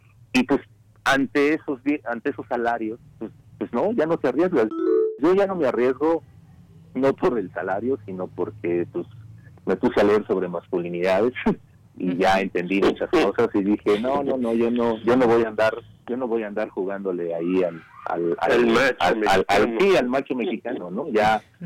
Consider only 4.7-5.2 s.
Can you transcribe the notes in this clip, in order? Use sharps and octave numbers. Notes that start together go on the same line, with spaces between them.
E4
F#4
A4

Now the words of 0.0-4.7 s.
y pues ante esos ante esos salarios, pues, pues no, ya no te arriesgas.